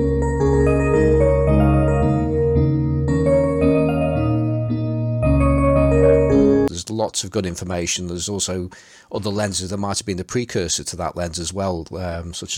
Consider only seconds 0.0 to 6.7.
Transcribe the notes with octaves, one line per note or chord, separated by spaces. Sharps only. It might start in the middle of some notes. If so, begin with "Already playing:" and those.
Already playing: C#2 C#3 A#3 C#4 A#4
A#4
C#2 C#3 A#3 C#4 G#4
A#4
D#5
A#4
C#2 C#3 G#3 D#4 A#4
C#5
C#2 C#3 G#3 D#4 D#5
F5
D#5
A#4
D#2 C#3 A#3 D#4
D#2 C#3 A#3 D#4
D#2 D#3 A#3 C#4 A#4
C#5
C#5
D#2 D#3 A#3 C#4 D#5
D#5
F5
D#5
A#2 A#3 D#4
A#2 A#3 D#4
C#2 C#3 A#3 C#4 D#5
C#5
C#5
C#2 C#3 A#3 C#4 D#5
A#4
C#5
G#1 G#2 G#3 C#4 G#4